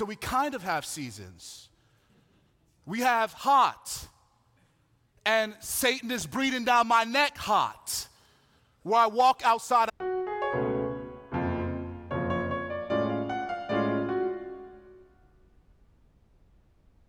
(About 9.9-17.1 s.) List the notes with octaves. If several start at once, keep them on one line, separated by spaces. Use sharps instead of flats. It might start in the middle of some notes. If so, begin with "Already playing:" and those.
F#4
G#4
C#5
C#2 B2 A3 C#4 B4
F#1 F2 F3
F#1 F2 F3 C#5
C#5
C#5
D5
A2 G#3 C#4 F4 D5
F5
F#5
F5
A2 G#3 C#4 F4 D5
F4
F#4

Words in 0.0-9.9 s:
we kind of have seasons. We have hot. And Satan is breathing down my neck hot. Where I walk outside